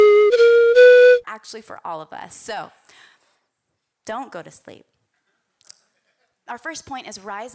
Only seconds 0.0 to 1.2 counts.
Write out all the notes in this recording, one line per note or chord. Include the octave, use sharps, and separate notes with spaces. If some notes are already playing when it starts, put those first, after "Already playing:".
Already playing: G#4
B4
A#4
B4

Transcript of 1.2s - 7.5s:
actually for all of us. So don't go to sleep. Our first point is rise